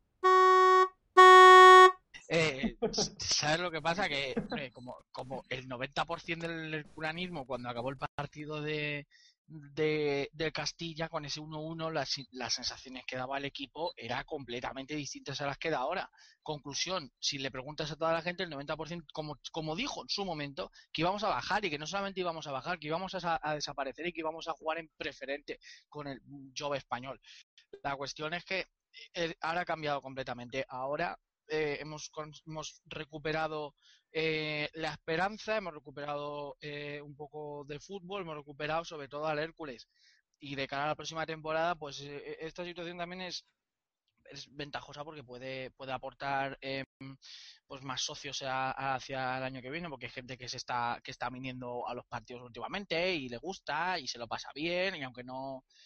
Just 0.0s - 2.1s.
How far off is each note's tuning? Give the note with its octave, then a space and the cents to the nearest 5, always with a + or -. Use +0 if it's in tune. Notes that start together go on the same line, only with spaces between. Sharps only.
F#4 +10
F#4 +5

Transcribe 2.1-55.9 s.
Eh, ¿Sabes lo que pasa? Que como, el 90% del herculanismo cuando acabó el partido de, de, Castilla con ese 1-1, las, las sensaciones que daba el equipo era completamente distintas a las que da ahora. Conclusión, si le preguntas a toda la gente, el 90%, como, como dijo en su momento, que íbamos a bajar y que no solamente íbamos a bajar, que íbamos a, desaparecer y que íbamos a jugar en preferente con el Jove español. La cuestión es que ahora ha cambiado completamente. Ahora eh, hemos, hemos recuperado eh, la esperanza, hemos recuperado eh, un poco de fútbol, hemos recuperado sobre todo al Hércules. Y de cara a la próxima temporada, pues eh, esta situación también es, es ventajosa porque puede, puede aportar eh, pues más socios hacia el año que viene, porque hay gente que se está, que está viniendo a los partidos últimamente y le gusta y se lo pasa bien, y aunque no,